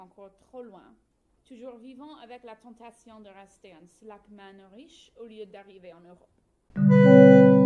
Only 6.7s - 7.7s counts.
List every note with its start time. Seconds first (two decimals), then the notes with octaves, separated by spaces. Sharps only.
6.76 B2 D3 G3
6.89 B4
7.03 C4 C#5 G5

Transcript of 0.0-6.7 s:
encore trop loin. Toujours vivant avec la tentation de rester un slackman riche au lieu d'arriver en Europe.